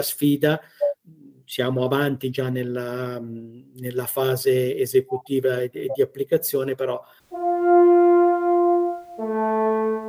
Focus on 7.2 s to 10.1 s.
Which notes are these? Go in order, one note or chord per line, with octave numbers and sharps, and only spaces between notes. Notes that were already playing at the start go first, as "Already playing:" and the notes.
F4
A3